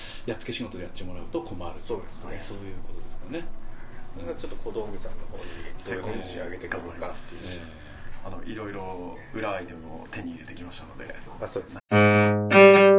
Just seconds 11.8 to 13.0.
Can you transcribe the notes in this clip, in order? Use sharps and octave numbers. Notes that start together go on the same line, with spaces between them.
G#2
G3